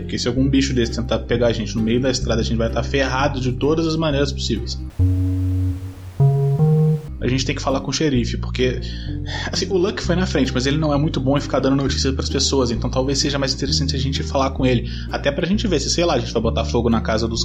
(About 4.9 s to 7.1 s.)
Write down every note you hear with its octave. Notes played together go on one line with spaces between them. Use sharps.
F#2
C#3
D#3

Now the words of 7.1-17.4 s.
A gente tem que falar com o xerife, porque. Assim, o Luck foi na frente, mas ele não é muito bom em ficar dando notícias pras pessoas. Então talvez seja mais interessante a gente falar com ele. Até pra gente ver se, sei lá, a gente vai botar fogo na casa dos